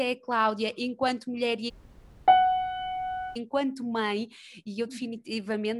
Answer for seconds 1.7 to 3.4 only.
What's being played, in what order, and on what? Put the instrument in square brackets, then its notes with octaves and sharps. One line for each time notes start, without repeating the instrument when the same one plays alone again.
[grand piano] F#5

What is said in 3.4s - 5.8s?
enquanto mãe, e eu definitivamente